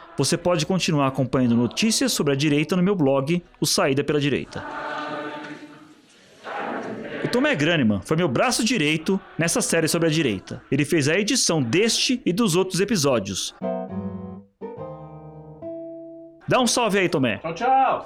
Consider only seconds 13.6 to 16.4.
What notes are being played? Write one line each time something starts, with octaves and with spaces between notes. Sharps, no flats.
F#3 B3 A#4 C5 E5
E2 G2 F#3 G#3
B3 D4 A4 A#4
D2 D#3 A#4 C5
E4